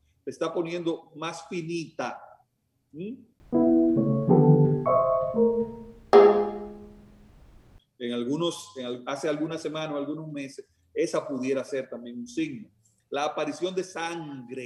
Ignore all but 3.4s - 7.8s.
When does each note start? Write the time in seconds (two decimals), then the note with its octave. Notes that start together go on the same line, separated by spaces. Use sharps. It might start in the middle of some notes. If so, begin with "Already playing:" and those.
3.53 B3 E4
3.96 C#3 A3 C#5
4.27 D3 D#3 F3 B3 G4 A4
4.86 C5 D#5 E5 C#6
5.34 A3 A#4
6.13 G#3 F4